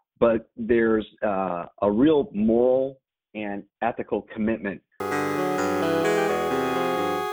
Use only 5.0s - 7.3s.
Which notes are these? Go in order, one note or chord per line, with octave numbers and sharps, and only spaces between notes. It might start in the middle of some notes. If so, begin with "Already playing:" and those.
Already playing: G2 F#4 G#4
D3
F#3
G2
E3
G#3 F#4
G4
E2 F#4 G#4
C3
F3
G2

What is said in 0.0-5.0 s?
but there's uh, a real moral and ethical commitment